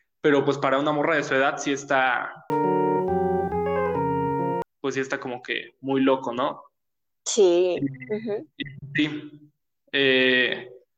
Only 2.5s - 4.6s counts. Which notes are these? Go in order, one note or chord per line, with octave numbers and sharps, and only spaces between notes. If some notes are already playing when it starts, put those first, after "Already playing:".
Already playing: D3 A#4
F#3
F2 G4
F2 G#4
C#5
C5
B4
C#3 A#4
F3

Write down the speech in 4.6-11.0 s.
pues sí está como que muy loco, ¿no? Sí. Sí. Eh,